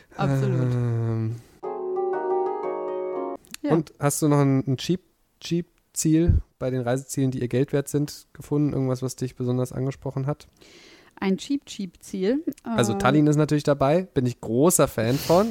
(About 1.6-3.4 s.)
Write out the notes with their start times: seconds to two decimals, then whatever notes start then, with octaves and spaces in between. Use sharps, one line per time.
1.63 F#3 A3 C4 G#4
1.96 G4
2.13 A#3 D#4 F#4
2.30 G4
2.46 G#4
2.63 F#3 A#3 D#4 C#5
2.88 D#5
3.13 A#3 C#4 F4